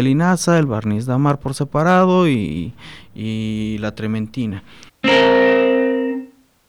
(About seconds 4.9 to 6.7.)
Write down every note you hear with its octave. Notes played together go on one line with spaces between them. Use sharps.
C4 A#4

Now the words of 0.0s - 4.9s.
linaza, el barniz de amar por separado y, y la trementina